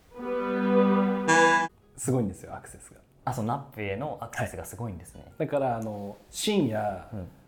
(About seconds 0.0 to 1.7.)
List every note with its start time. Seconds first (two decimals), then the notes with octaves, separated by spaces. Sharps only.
0.17 G3 B3 B4
1.28 E3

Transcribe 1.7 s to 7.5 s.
すごいんですよアクセスが。あそのナップへのアクセスがすごいんですね。だからあの深夜、うん